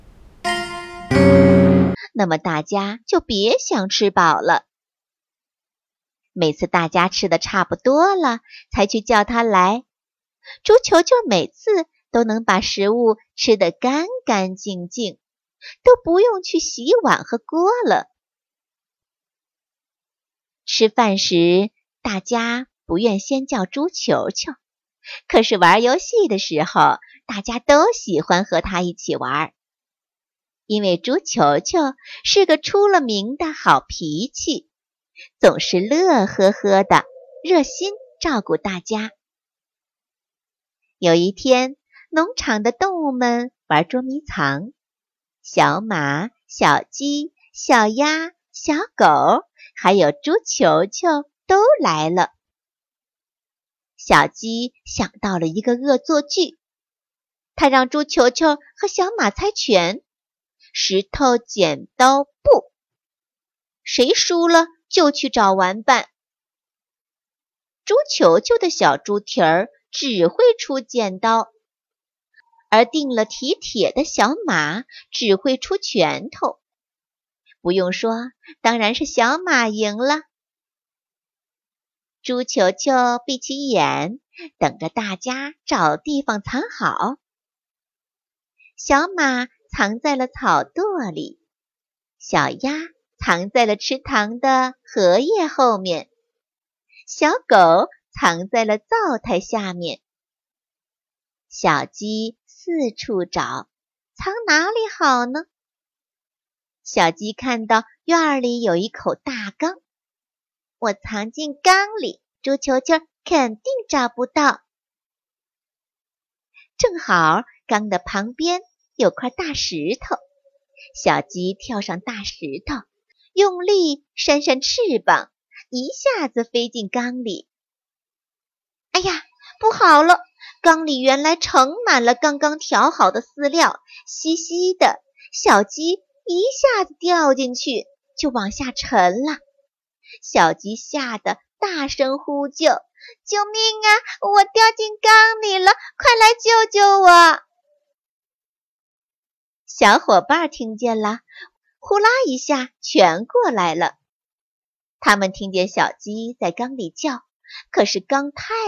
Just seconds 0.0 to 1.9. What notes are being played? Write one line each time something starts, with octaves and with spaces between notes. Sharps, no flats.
F4 A#5 C6
F#2 C3 C#4 G4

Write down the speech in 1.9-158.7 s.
那么大家就别想吃饱了。每次大家吃的差不多了，才去叫它来。猪球球每次。都能把食物吃得干干净净，都不用去洗碗和锅了。吃饭时，大家不愿先叫猪球球，可是玩游戏的时候，大家都喜欢和他一起玩，因为猪球球是个出了名的好脾气，总是乐呵呵的，热心照顾大家。有一天。农场的动物们玩捉迷藏，小马、小鸡、小鸭、小狗，还有猪球球都来了。小鸡想到了一个恶作剧，它让猪球球和小马猜拳：石头剪刀布，谁输了就去找玩伴。猪球球的小猪蹄儿只会出剪刀。而定了蹄铁的小马只会出拳头，不用说，当然是小马赢了。猪球球闭起眼，等着大家找地方藏好。小马藏在了草垛里，小鸭藏在了池塘的荷叶后面，小狗藏在了灶台下面，小鸡。四处找，藏哪里好呢？小鸡看到院里有一口大缸，我藏进缸里，猪球球肯定找不到。正好缸的旁边有块大石头，小鸡跳上大石头，用力扇扇翅膀，一下子飞进缸里。哎呀，不好了！缸里原来盛满了刚刚调好的饲料，稀稀的小鸡一下子掉进去，就往下沉了。小鸡吓得大声呼救：“救命啊！我掉进缸里了，快来救救我！”小伙伴听见了，呼啦一下全过来了。他们听见小鸡在缸里叫，可是缸太